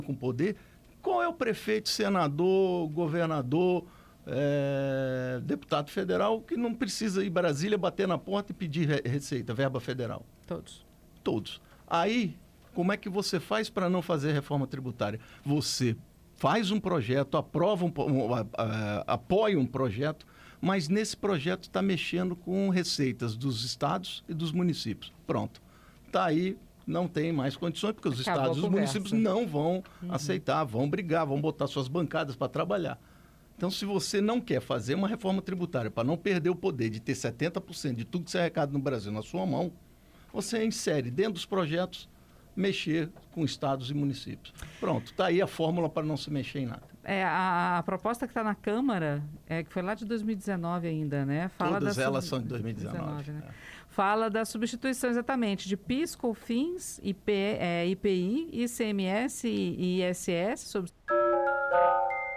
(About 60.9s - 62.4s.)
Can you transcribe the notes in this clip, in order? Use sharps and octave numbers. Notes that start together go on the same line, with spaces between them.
F4 D5 E6 G#6
C#5 G#5
F6
C5 C#5 F5 A5 D#6 F#6
G5
C7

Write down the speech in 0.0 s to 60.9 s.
com o poder, qual é o prefeito, senador, governador, é, deputado federal que não precisa ir Brasília bater na porta e pedir receita, verba federal? Todos. Todos. Aí, como é que você faz para não fazer reforma tributária? Você faz um projeto, aprova um, um, apoia um projeto, mas nesse projeto está mexendo com receitas dos estados e dos municípios. Pronto. Está aí, não tem mais condições, porque os Acabou estados e os municípios não vão uhum. aceitar, vão brigar, vão botar suas bancadas para trabalhar. Então, se você não quer fazer uma reforma tributária para não perder o poder de ter 70% de tudo que você arrecada no Brasil na sua mão, você insere dentro dos projetos mexer com estados e municípios. Pronto, está aí a fórmula para não se mexer em nada. É, a, a proposta que está na Câmara, é, que foi lá de 2019 ainda, né? Fala Todas elas são de 2019. 2019 né? é. Fala da substituição exatamente de PIS, COFINS, IP, é, IPI, ICMS e ISS sobre